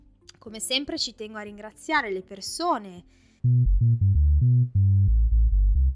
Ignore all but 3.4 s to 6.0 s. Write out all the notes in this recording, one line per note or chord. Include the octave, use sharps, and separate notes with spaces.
B2
F#1
A#2
G2
D2
B2
G2
A1
A1
G1
C2